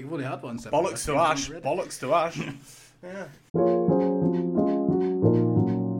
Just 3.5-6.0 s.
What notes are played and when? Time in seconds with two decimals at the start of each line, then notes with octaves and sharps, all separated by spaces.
3.54 F3 A#3 F4 G#4 C#5
3.88 F#3 C#4 G#4 C5
4.22 F3 C4 F#4
4.55 G#3 C#4 F4
4.88 F#3 C#4 F#4
5.22 A#2 F3 A#3 D#4 A#4
5.56 A#2 F#3 C#4